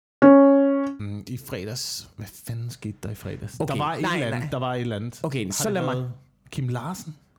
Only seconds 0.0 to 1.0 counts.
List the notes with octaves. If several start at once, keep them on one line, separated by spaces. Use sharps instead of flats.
C#4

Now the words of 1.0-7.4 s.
I fredags. Hvad fanden skete der i fredags? Okay, Der var et nej, eller andet. nej. Der var et eller andet. Okay, Har så lad mig- Kim Larsen?